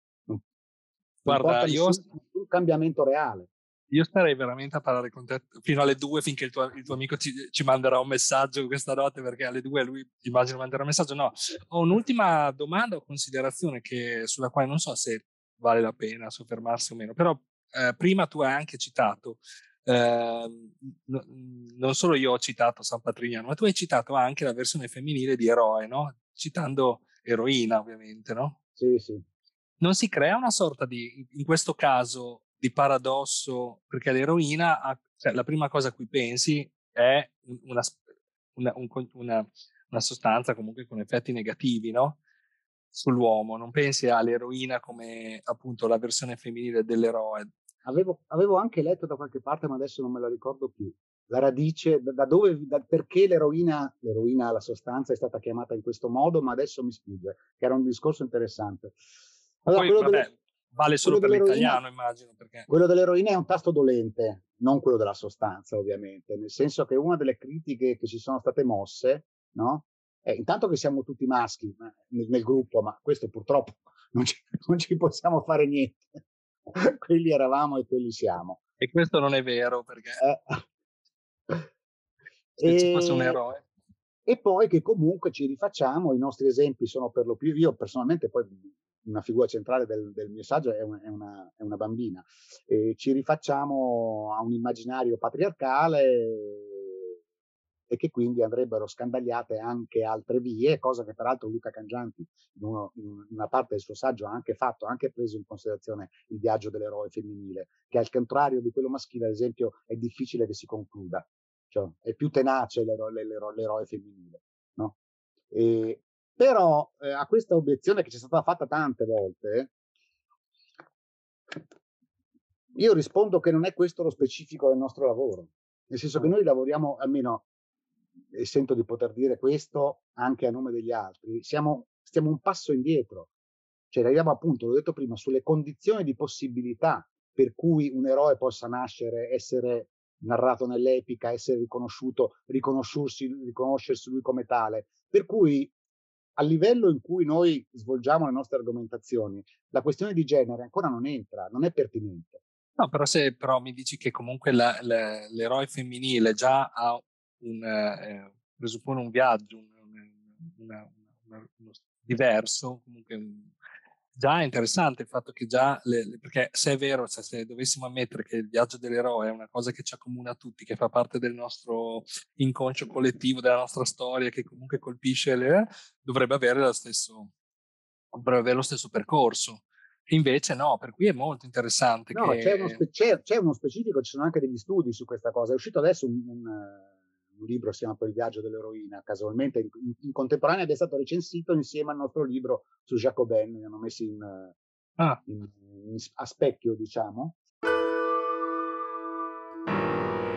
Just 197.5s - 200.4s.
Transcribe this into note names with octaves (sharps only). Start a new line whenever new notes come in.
E4 A4 B4 D6 F#6
A#1 G2 D#3 F#3 B3 G4 A#4